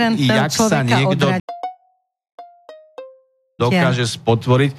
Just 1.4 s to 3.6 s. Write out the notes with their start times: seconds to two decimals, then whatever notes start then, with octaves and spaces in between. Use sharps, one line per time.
1.49 F5
1.63 F#5
2.39 F5
2.69 D#5
2.98 C5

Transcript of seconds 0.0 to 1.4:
jak sa niekto odratia.